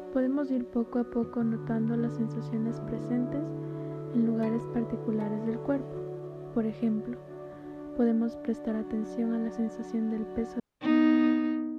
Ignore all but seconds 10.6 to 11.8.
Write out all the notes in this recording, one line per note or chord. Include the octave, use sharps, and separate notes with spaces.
B3 D#4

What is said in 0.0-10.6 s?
podemos ir poco a poco notando las sensaciones presentes en lugares particulares del cuerpo. Por ejemplo, podemos prestar atención a la sensación del peso